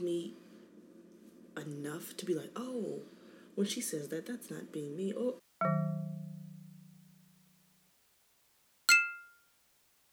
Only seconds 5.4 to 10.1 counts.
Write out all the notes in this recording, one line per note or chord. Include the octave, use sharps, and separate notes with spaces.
D#3 F#3
F6 C7 E7